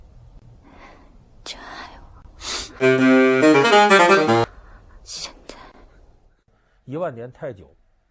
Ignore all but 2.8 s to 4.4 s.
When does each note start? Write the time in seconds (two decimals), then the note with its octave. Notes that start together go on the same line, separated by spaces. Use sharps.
2.81 C3
2.99 C3
3.42 D#3
3.54 C#3
3.63 A#3
3.72 G#3
3.90 G3
3.99 F3
4.09 G3
4.17 D#3
4.27 A#2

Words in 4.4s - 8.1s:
现在一万年太久，